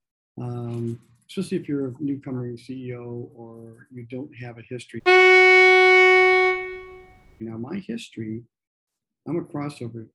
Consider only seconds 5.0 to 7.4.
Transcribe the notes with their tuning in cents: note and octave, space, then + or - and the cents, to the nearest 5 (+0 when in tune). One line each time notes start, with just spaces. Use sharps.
F#4 +5